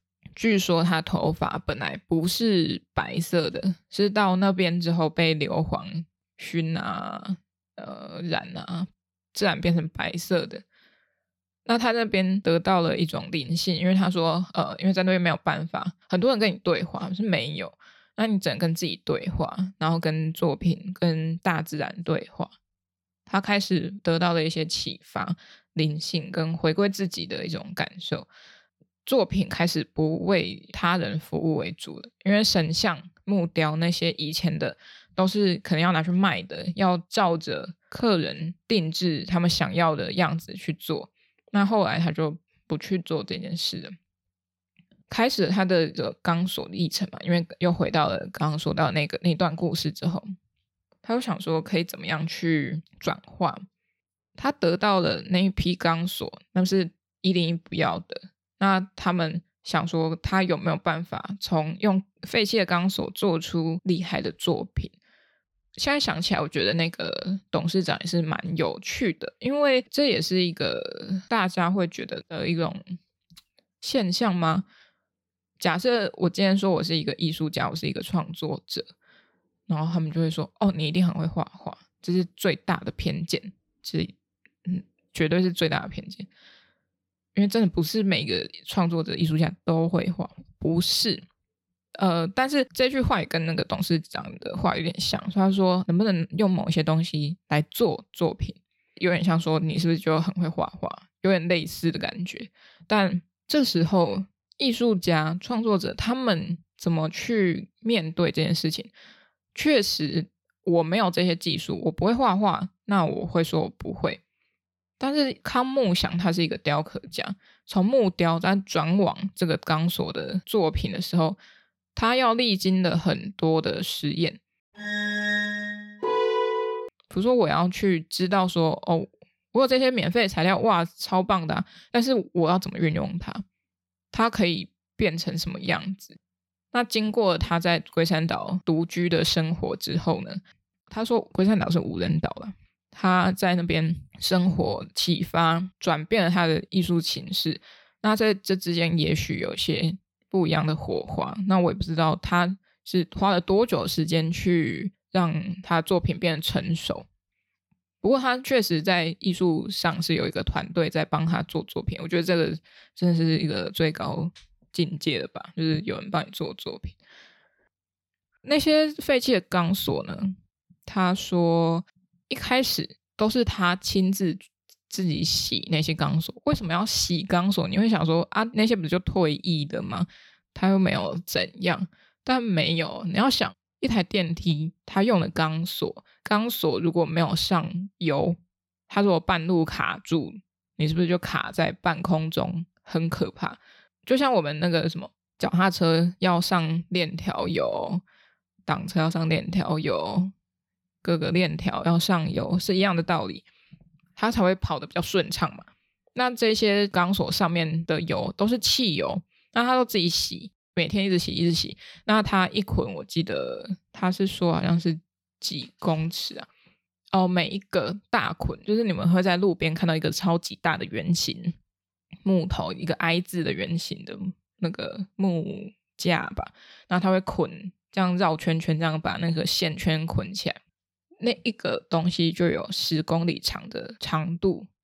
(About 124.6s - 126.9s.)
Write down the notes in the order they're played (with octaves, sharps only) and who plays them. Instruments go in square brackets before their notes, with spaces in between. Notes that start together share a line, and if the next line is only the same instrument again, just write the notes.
[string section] G#3 G#6 A#6
[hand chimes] F#4 A4 B5 [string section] B4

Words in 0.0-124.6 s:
据说他头发本来不是白色的，是到那边之后被硫磺熏啊、呃染啊，自然变成白色的。那他那边得到了一种灵性，因为他说，呃，因为在那边没有办法，很多人跟你对话是没有。那你只能跟自己对话，然后跟作品、跟大自然对话。他开始得到了一些启发、灵性跟回归自己的一种感受。作品开始不为他人服务为主了，因为神像、木雕那些以前的都是可能要拿去卖的，要照着客人定制他们想要的样子去做。那后来他就不去做这件事了。开始他的这个钢索历程嘛，因为又回到了刚刚说到那个那段故事之后，他又想说可以怎么样去转化。他得到了那一批钢索，那是一零一不要的。那他们想说，他有没有办法从用废弃的钢索做出厉害的作品？现在想起来，我觉得那个董事长也是蛮有趣的，因为这也是一个大家会觉得的一种现象吗？假设我今天说我是一个艺术家，我是一个创作者，然后他们就会说：“哦，你一定很会画画。”这是最大的偏见，这嗯，绝对是最大的偏见。因为真的不是每个创作者、艺术家都会画，不是。呃，但是这句话也跟那个董事长的话有点像，他说能不能用某些东西来做作品，有点像说你是不是就很会画画，有点类似的感觉。但这时候。艺术家、创作者，他们怎么去面对这件事情？确实，我没有这些技术，我不会画画，那我会说我不会。但是康木想，他是一个雕刻家，从木雕再转往这个钢索的作品的时候，他要历经了很多的实验。